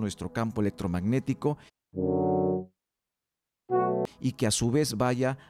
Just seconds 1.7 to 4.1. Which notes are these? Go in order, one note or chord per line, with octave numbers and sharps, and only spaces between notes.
F#2 D3 F#3
B2 F#3 A3 F#4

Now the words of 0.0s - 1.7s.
nuestro campo electromagnético